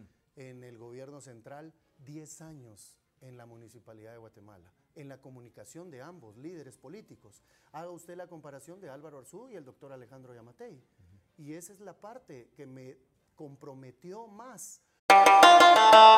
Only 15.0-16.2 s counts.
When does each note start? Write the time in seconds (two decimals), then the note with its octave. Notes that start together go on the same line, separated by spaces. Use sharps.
15.10 G3
15.26 G3
15.43 F4
15.60 F4
15.76 A3
15.93 A3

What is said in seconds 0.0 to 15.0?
en el gobierno central, diez años en la municipalidad de Guatemala, en la comunicación de ambos líderes políticos. Haga usted la comparación de Álvaro Arzú y el doctor Alejandro Yamatei. Y esa es la parte que me comprometió más